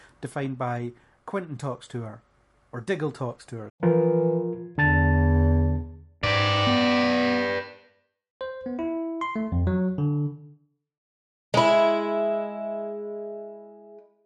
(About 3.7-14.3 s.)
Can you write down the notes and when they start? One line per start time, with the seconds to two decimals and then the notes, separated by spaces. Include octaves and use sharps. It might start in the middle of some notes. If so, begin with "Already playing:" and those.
3.83 E3 F3 F4 A#4
4.78 E2 D3 A5 A6
6.23 G#2 B4 D5
6.67 B3
8.41 C5
8.66 B3
8.79 E4
9.21 C6
9.36 A3
9.52 F2
9.67 F#3
9.98 D3
11.54 G#3 E4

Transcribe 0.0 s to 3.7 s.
defined by Quentin talks to her, or Diggle talks to her.